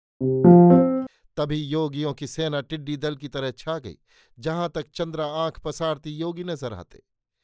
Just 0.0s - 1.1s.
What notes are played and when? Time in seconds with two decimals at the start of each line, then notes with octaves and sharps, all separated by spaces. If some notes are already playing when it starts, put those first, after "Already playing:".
0.21 C3
0.44 F3
0.70 C4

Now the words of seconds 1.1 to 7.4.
तभी योगियों की सेना टिड्डी दल की तरह छा गई, जहाँ तक चंद्रा आँख पसारती योगी नज़र आते।